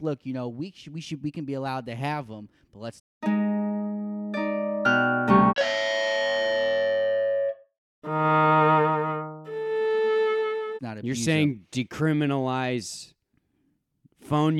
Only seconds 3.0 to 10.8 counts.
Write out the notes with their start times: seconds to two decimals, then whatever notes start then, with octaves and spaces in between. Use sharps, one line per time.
3.22 G#3 D#4
4.34 D#4 D5
4.85 B2 G5 F6 F#6
5.28 D2 C3 G3 C#6
5.58 C#5 E5
8.09 D#3
9.51 A4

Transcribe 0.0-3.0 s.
look, you know, we should we should we can be allowed to have them, but let's